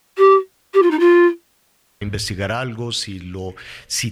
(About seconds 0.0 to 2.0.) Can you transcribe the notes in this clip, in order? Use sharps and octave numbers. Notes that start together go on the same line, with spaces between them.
G4
G4
F4
D#4
F4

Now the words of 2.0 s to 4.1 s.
investigar algo, si lo, si